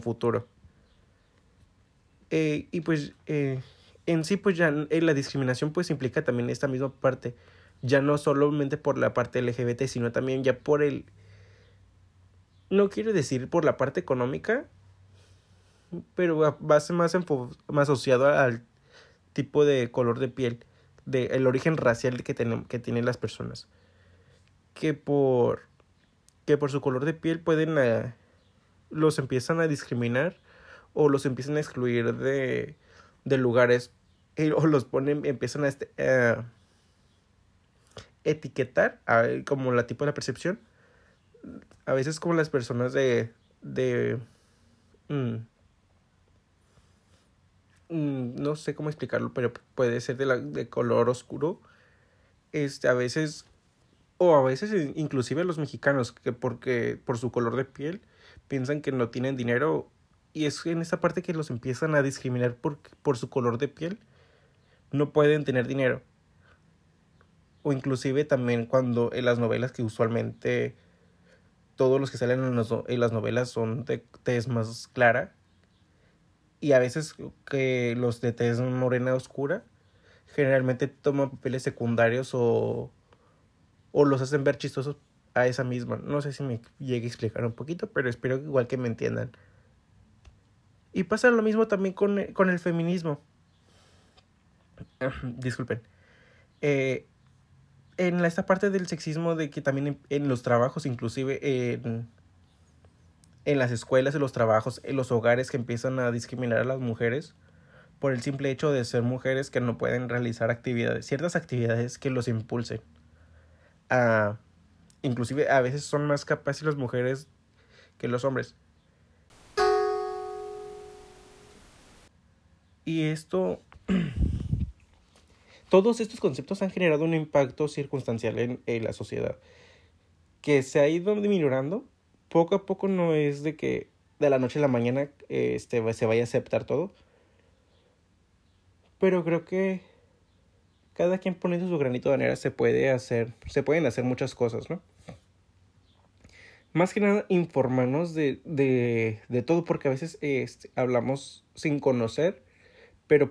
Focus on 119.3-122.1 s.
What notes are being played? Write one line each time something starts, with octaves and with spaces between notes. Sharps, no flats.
F#4 G#4